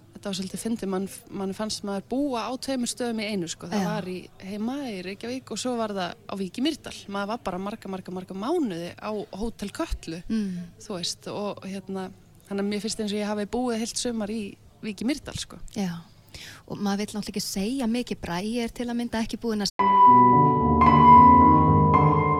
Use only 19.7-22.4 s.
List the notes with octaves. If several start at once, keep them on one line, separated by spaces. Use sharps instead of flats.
G3 B5
B2
D3
D#2
C6
D3 B5
F2
D#3
G#2
D3 C6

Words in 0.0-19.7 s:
þetta var svolítið fyndið, mann man fannst maður búa á tveimur stöðum í einu sko, það Já. var í heima í Reykjavík og svo var það á Víki Myrdal, maður var bara marga, marga, marga mánuði á Hótel Köllu, Mm. þú veist, og hérna, þannig að mér finnst eins og ég hafi búið heilt sumar í Víki Myrdal sko. Já. Og maður vil náttúrulega ekki segja mikið bræði er til að mynda ekki búinn að